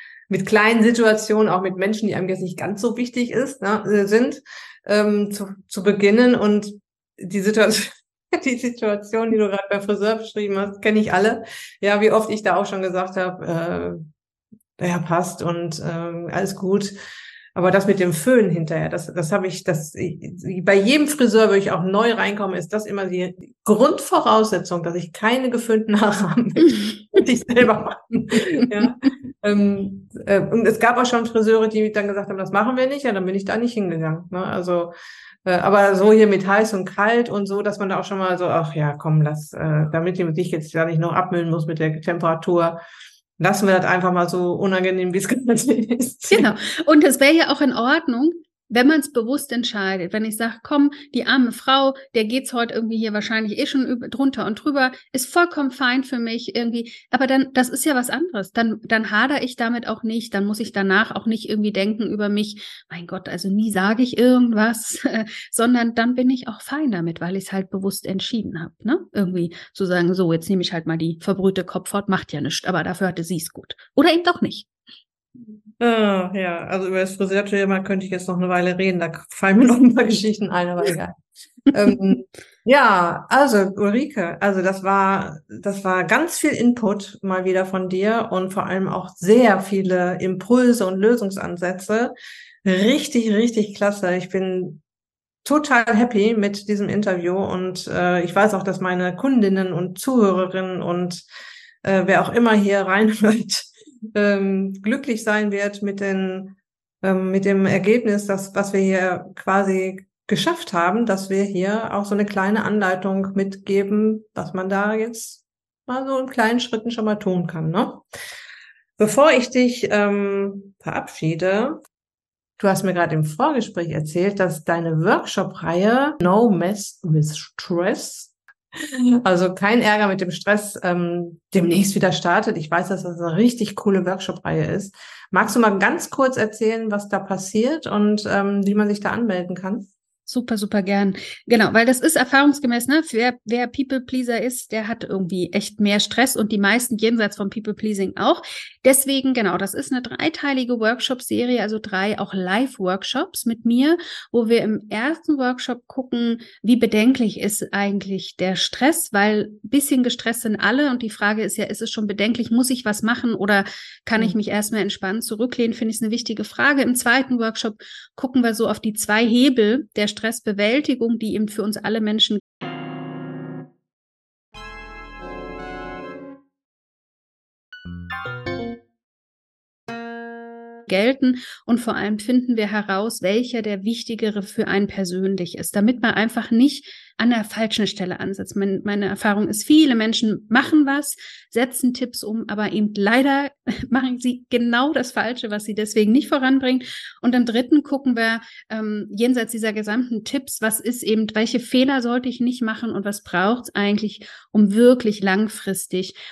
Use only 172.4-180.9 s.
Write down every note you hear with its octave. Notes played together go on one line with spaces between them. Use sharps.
B2 D#3 F#3 C4 F4 F5
E1 A3 G#5 C6 E6
F2 D3 F#3 C5
F#5
C#4 C5
F#6
F2
G5 C6 C#6 D#6 F6 A6
B2 B3 F6
G1 C4 F4 G6 A6 C#7
A#3
A#3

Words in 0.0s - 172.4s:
mit kleinen Situationen, auch mit Menschen, die einem jetzt nicht ganz so wichtig ist, ne, äh, sind, ähm, zu, zu beginnen. Und die Situation, die Situation, die du gerade bei Friseur beschrieben hast, kenne ich alle. Ja, wie oft ich da auch schon gesagt habe, äh, ja, passt und äh, alles gut. Aber das mit dem Föhn hinterher, das, das habe ich, das bei jedem Friseur, wo ich auch neu reinkomme, ist das immer die Grundvoraussetzung, dass ich keine geföhnten Haare habe, die ich selber machen. ja. ähm, äh, und es gab auch schon Friseure, die dann gesagt haben, das machen wir nicht, ja, dann bin ich da nicht hingegangen. Ne? Also Äh, aber so hier mit heiß und kalt und so, dass man da auch schon mal so, ach ja, komm, lass, äh, damit ich jetzt ja nicht noch abmühen muss mit der Temperatur, lassen wir das einfach mal so unangenehm, wie es gerade ist. Genau. Und es wäre ja auch in Ordnung, wenn man es bewusst entscheidet, wenn ich sage, komm, die arme Frau, der geht's heute irgendwie hier wahrscheinlich eh schon drunter und drüber, ist vollkommen fein für mich irgendwie, aber dann, das ist ja was anderes. Dann, dann hader ich damit auch nicht, dann muss ich danach auch nicht irgendwie denken über mich, mein Gott, also nie sage ich irgendwas, sondern dann bin ich auch fein damit, weil ich es halt bewusst entschieden habe, ne? Irgendwie zu sagen, so, jetzt nehme ich halt mal die verbrühte Kopfhaut, macht ja nichts, aber dafür hatte sie es gut. Oder eben doch nicht. Ah, ja, also über das Friseurthema könnte ich jetzt noch eine Weile reden. Da fallen mir noch ein paar Geschichten ein, aber egal. ähm, ja, also Ulrike, also das war, das war ganz viel Input mal wieder von dir und vor allem auch sehr viele Impulse und Lösungsansätze. Richtig, richtig klasse. Ich bin total happy mit diesem Interview und äh, ich weiß auch, dass meine Kundinnen und Zuhörerinnen und äh, wer auch immer hier reinhört, ähm, glücklich sein wird mit den ähm, mit dem Ergebnis, dass was wir hier quasi geschafft haben, dass wir hier auch so eine kleine Anleitung mitgeben, was man da jetzt mal so in kleinen Schritten schon mal tun kann. Ne? Bevor ich dich ähm, verabschiede, du hast mir gerade im Vorgespräch erzählt, dass deine Workshop-Reihe No Mess with Stress also kein Ärger mit dem Stress ähm, demnächst wieder startet. Ich weiß, dass das eine richtig coole Workshop-Reihe ist. Magst du mal ganz kurz erzählen, was da passiert und ähm, wie man sich da anmelden kann? Super, super gern. Genau, weil das ist erfahrungsgemäß, ne? Wer, wer People-Pleaser ist, der hat irgendwie echt mehr Stress und die meisten jenseits von People-Pleasing auch. Deswegen, genau, das ist eine dreiteilige Workshop-Serie, also drei auch Live-Workshops mit mir, wo wir im ersten Workshop gucken, wie bedenklich ist eigentlich der Stress, weil bisschen gestresst sind alle und die Frage ist ja, ist es schon bedenklich, muss ich was machen oder kann ich mhm. mich erstmal entspannt zurücklehnen, finde ich eine wichtige Frage. Im zweiten Workshop gucken wir so auf die zwei Hebel der Stressbewältigung, die eben für uns alle Menschen